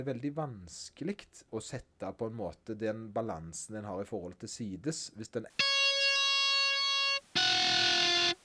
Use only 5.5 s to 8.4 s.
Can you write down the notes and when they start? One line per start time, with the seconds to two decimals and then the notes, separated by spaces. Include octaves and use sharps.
5.60 C#5
7.37 F4 F#5